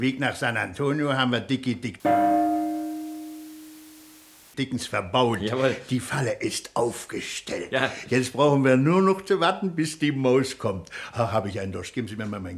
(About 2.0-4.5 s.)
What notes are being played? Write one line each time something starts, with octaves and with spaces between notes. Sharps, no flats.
D#4 D5 F5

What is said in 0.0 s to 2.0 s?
Weg nach San Antonio haben wir Dickie Dick